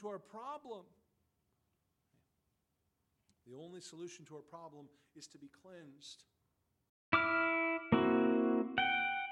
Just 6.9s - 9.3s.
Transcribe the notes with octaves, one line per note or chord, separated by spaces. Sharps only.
E4 D6 F6
A#3 C4 E4 F#4
F#5 G5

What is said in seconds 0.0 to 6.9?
to our problem, the only solution to our problem is to be cleansed